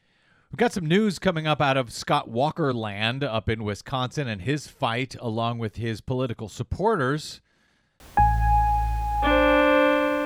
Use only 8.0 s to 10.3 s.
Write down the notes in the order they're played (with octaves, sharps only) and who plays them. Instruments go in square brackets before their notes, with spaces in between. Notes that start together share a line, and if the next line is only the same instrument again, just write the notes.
[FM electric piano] A1 G#5
[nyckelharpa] D4 C5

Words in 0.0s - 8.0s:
we've got some news coming up out of Scott Walker land up in Wisconsin and his fight along with his political supporters,